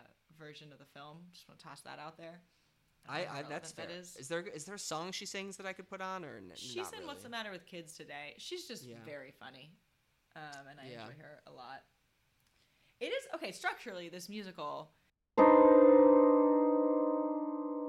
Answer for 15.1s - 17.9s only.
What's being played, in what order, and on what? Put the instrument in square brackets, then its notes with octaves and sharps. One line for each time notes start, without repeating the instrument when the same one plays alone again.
[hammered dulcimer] D4 D#4 B4 C5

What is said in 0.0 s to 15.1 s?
version of the film. Just want to toss that out there. I, how I that's fair. that is. is. there is there a song she sings that I could put on or n- She's in really? What's the Matter with Kids today. She's just Yeah. very funny, um, and I Yeah. enjoy her a lot. It is okay structurally. This musical,